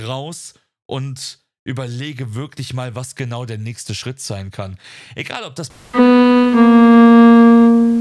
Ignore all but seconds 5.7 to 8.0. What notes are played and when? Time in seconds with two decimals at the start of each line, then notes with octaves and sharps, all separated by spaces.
5.94 B3
6.55 A#3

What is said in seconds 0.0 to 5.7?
raus und Überlege wirklich mal, was genau der nächste Schritt sein kann. Egal, ob das